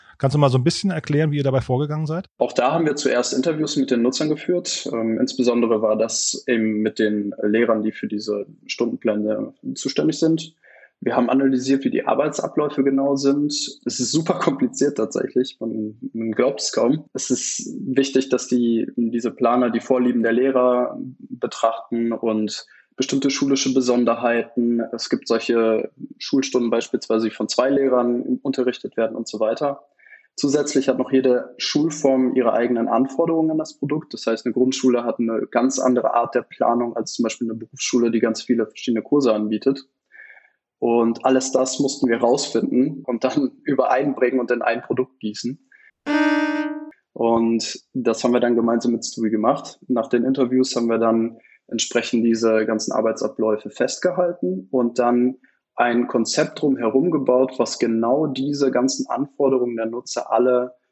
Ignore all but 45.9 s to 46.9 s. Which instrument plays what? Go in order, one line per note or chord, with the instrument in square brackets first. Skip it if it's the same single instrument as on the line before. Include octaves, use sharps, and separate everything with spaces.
[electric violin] D4 D#4